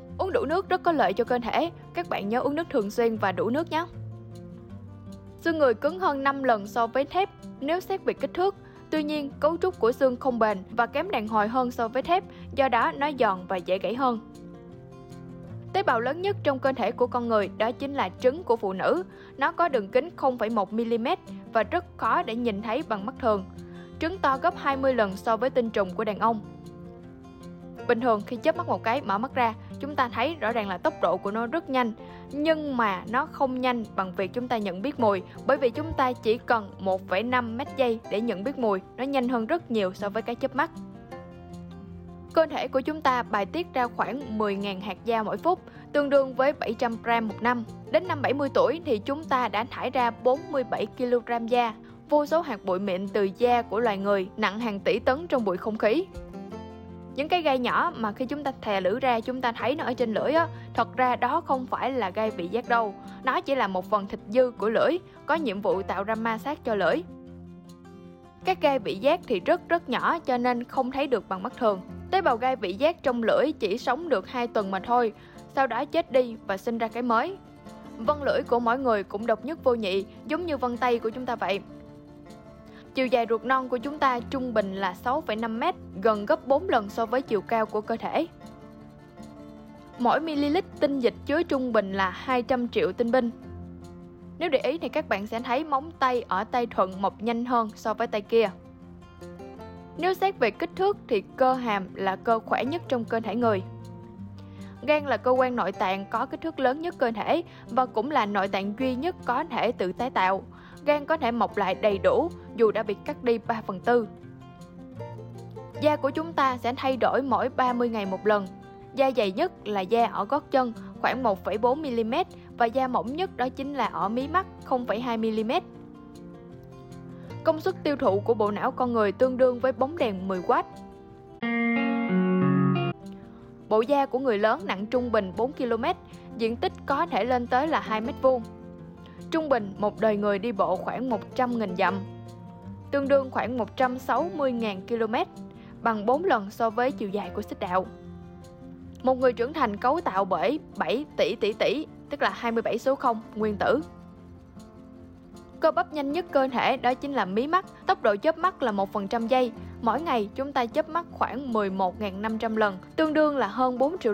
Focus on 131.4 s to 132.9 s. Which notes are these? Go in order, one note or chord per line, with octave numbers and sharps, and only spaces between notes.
A#3
C#4
F#3
C#3
F4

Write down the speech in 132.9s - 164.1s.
Bộ da của người lớn nặng trung bình 4 km, diện tích có thể lên tới là 2 m2. Trung bình, một đời người đi bộ khoảng 100.000 dặm. tương đương khoảng 160.000 km, bằng 4 lần so với chiều dài của xích đạo. Một người trưởng thành cấu tạo bởi 7 tỷ tỷ tỷ, tức là 27 số 0 nguyên tử. Cơ bắp nhanh nhất cơ thể đó chính là mí mắt, tốc độ chớp mắt là 1% giây. Mỗi ngày chúng ta chớp mắt khoảng 11.500 lần, tương đương là hơn 4 triệu